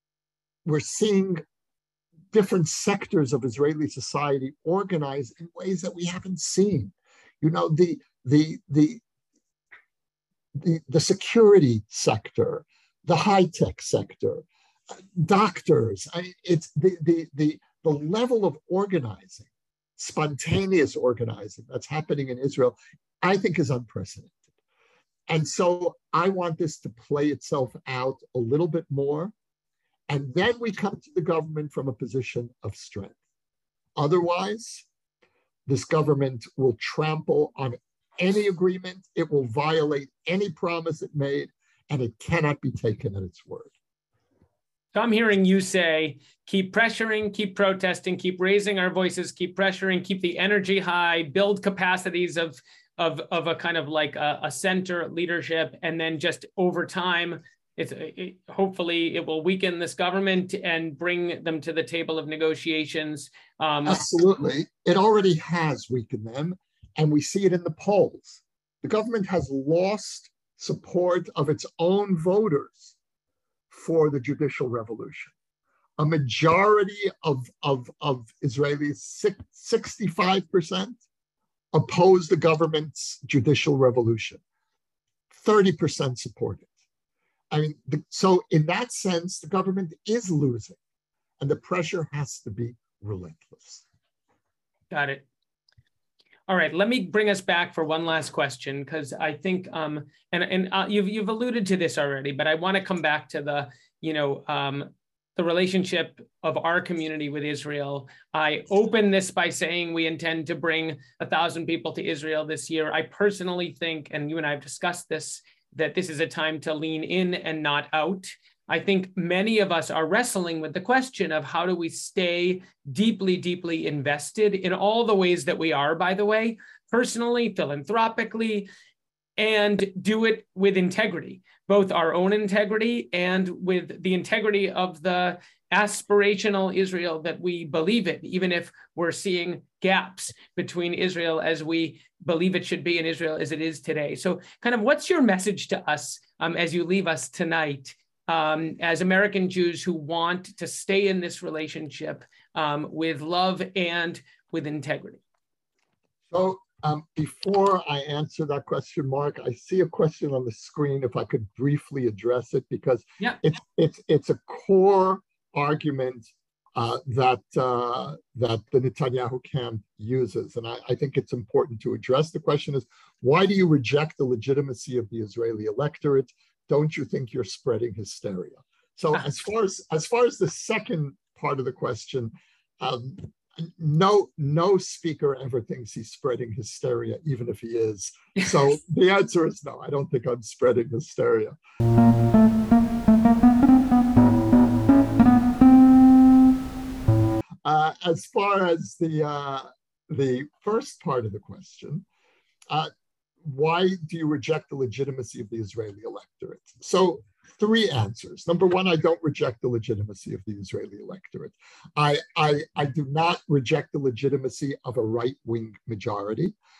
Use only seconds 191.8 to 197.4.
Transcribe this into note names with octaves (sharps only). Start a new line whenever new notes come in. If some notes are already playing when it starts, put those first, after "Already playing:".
Already playing: A#2
A#3
A3
A#3
A3
A#3
B3
C#4
C4
B3
A2 B3
B3
C#4
A#3
B3
C4
A2